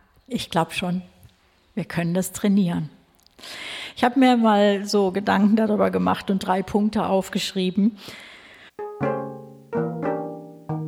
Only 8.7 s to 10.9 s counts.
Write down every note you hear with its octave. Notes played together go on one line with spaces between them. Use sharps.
G#4
C#3 A3 C#4 G4 C5
E3 A#3 A#4
C#4 D4 G4 A#4
D#3